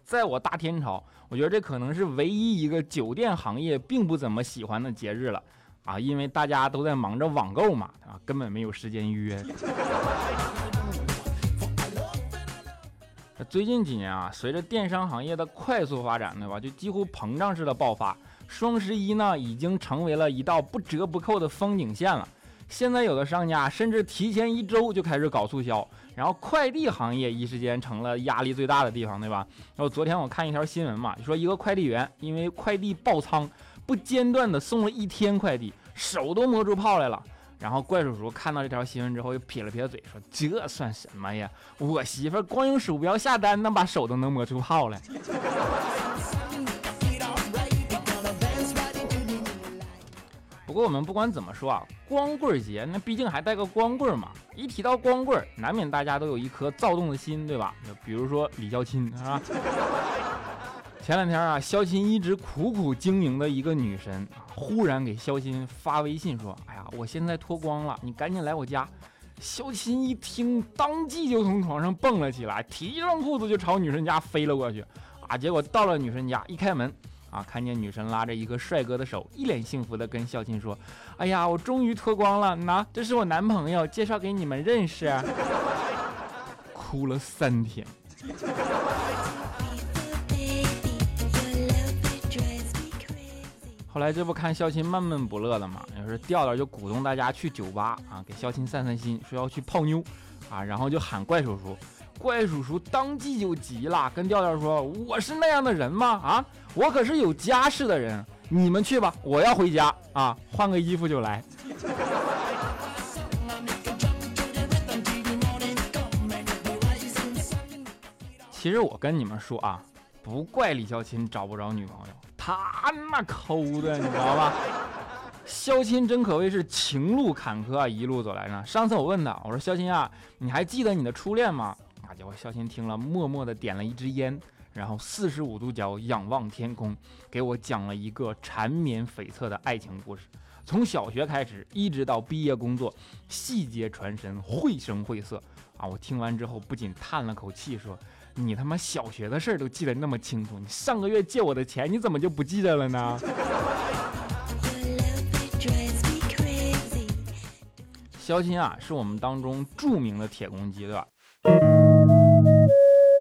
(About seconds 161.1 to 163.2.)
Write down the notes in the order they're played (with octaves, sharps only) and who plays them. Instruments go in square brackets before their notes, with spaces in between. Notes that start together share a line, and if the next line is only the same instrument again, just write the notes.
[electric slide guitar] E3 F#3 A#4 [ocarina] D#5
[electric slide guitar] A2 D#3
[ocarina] E5
D#5
C#5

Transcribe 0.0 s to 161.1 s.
在我大天朝，我觉得这可能是唯一一个酒店行业并不怎么喜欢的节日了。啊，因为大家都在忙着网购嘛，啊，根本没有时间约。最近几年啊，随着电商行业的快速发展，对吧，就几乎膨胀式的爆发。双十一呢，已经成为了一道不折不扣的风景线了。现在有的商家甚至提前一周就开始搞促销，然后快递行业一时间成了压力最大的地方，对吧？然后昨天我看一条新闻嘛，说一个快递员因为快递爆仓。不间断的送了一天快递，手都磨出泡来了。然后怪叔叔看到这条新闻之后，又撇了撇嘴，说：“这算什么呀？我媳妇光用鼠标下单，那把手都能磨出泡来。”不过我们不管怎么说啊，光棍节那毕竟还带个光棍嘛。一提到光棍，难免大家都有一颗躁动的心，对吧？比如说李孝钦，是吧？前两天啊，肖钦一直苦苦经营的一个女神啊，忽然给肖钦发微信说：“哎呀，我现在脱光了，你赶紧来我家。”肖钦一听，当即就从床上蹦了起来，提上裤子就朝女神家飞了过去。啊，结果到了女神家，一开门啊，看见女神拉着一个帅哥的手，一脸幸福的跟肖钦说：“哎呀，我终于脱光了，那这是我男朋友，介绍给你们认识。”哭了三天。后来这不看肖钦闷闷不乐的嘛，要是调调就鼓动大家去酒吧啊，给肖钦散散心，说要去泡妞啊，然后就喊怪叔叔，怪叔叔当即就急了，跟调调说：“我是那样的人吗？啊，我可是有家室的人，你们去吧，我要回家啊，换个衣服就来。”其实我跟你们说啊，不怪李孝钦找不着女朋友。他那抠的，你知道吧？肖钦真可谓是情路坎坷啊，一路走来呢。上次我问他，我说肖钦啊，你还记得你的初恋吗？啊，结果肖钦听了，默默的点了一支烟，然后四十五度角仰望天空，给我讲了一个缠绵悱恻的爱情故事，从小学开始，一直到毕业工作，细节传神，绘声绘色啊！我听完之后，不仅叹了口气，说。你他妈小学的事儿都记得那么清楚，你上个月借我的钱你怎么就不记得了呢？肖钦啊，是我们当中著名的铁公鸡，对吧？